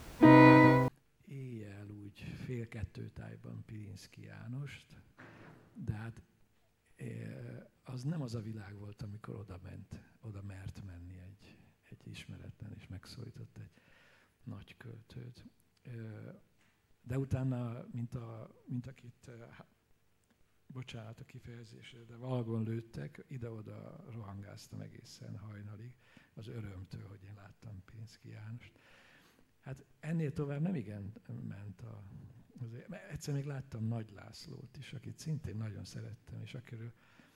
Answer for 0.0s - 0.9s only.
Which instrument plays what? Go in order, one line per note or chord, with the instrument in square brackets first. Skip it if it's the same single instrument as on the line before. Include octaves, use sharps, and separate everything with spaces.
[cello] C3 B4 [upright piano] D#4